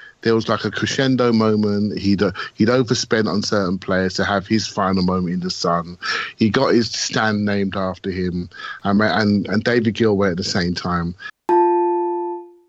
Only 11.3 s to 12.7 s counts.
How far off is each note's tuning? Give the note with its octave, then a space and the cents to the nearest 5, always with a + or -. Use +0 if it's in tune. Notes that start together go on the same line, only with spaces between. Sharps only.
F4 +0 A5 +0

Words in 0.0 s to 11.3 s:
there was like a crescendo moment. He'd uh, he'd overspent on certain players to have his final moment in the sun. He got his stand named after him, and and, and David Gill went at the same time.